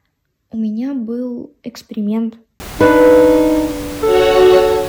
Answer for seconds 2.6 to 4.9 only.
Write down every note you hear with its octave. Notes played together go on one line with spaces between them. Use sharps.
D4 D#4 B4
F#4 A4 C#5 F#5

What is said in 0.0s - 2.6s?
у меня был эксперимент,